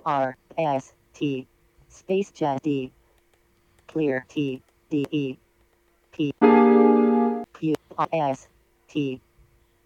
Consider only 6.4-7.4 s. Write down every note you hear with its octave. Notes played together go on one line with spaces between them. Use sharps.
A#3 D4 G4 G#4 F5 G#5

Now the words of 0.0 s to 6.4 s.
R. S. T. Space jet D. Clear T. D. E. P.